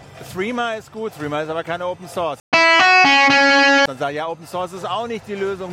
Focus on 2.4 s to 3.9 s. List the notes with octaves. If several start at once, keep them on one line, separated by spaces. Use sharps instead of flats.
E4
F#4
C#4
C#4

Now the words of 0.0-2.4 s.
Threema ist gut, Threema ist aber keine Open Source.